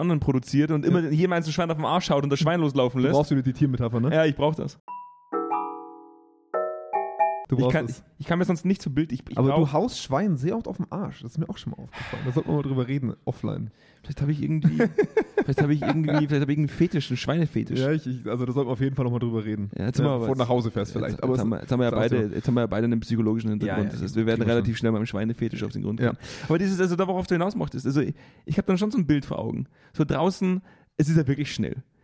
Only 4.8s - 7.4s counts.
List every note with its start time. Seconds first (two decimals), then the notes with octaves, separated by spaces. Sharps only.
4.88 B5
5.32 D4 E4 G#4 A#4 F#5
5.50 F#5 G#5 A#5 B5 D6 D#6
6.54 F#4 A#4 B4 C#5 D#5 F#5
6.93 G4 E5 G5 G#5
7.19 E5 G#5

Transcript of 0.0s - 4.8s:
anderen produziert und immer jedem einzelnen Schwein auf dem Arsch schaut und das Schwein loslaufen du lässt. brauchst wieder die Tiermetapher, ne? Ja, ich brauch das.